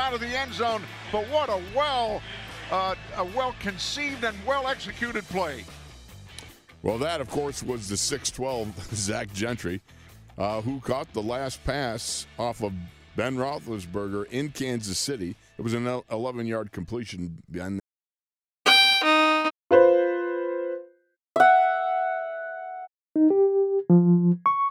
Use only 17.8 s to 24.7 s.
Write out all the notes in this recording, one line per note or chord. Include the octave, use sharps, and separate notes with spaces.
G5
D#4
F4 B4 C5
E5 F#5
D#4
G4
F3
C#6